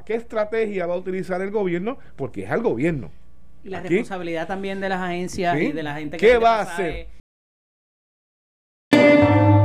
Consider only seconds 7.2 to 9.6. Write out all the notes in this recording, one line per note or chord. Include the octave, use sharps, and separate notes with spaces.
D4
G#2